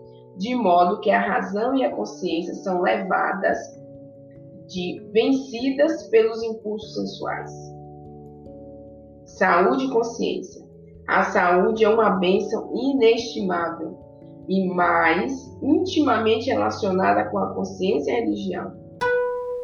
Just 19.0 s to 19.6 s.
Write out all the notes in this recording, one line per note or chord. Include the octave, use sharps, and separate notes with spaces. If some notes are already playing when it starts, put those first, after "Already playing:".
B4